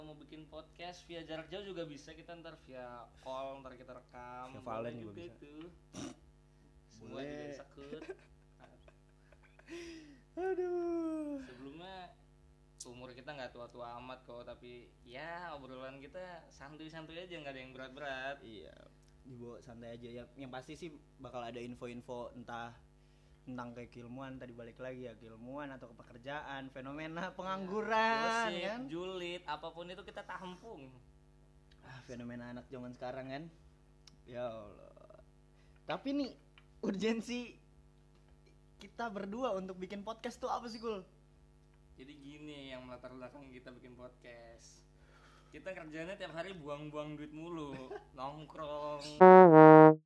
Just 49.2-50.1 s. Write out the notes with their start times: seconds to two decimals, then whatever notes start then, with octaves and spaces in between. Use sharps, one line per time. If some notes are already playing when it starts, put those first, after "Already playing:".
Already playing: F#3
49.50 D#3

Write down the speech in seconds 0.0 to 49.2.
mau bikin podcast via jarak jauh juga bisa. Kita ntar via call ntar kita rekam. Via Valen juga bisa. itu umur kita nggak tua-tua amat kok tapi ya obrolan kita santuy-santuy aja nggak ada yang berat-berat. Iya, dibawa santai aja. Yang, yang pasti sih bakal ada info-info entah tentang kayak keilmuan tadi balik lagi ya keilmuan atau ke pekerjaan fenomena pengangguran Gosip, kan? julid apa pun itu kita tampung. Ah, fenomena anak zaman sekarang kan? Ya Allah. Tapi nih urgensi kita berdua untuk bikin podcast tuh apa sih kul jadi gini yang melatar belakang kita bikin podcast. Kita kerjanya tiap hari buang-buang duit mulu. Nongkrong.